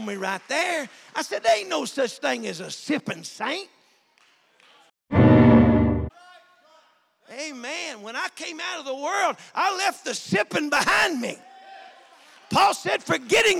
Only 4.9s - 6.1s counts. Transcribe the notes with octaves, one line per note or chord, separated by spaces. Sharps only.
D#2 G#2 B2 D4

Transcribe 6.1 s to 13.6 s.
Amen. When I came out of the world, I left the sipping behind me. Paul said, forgetting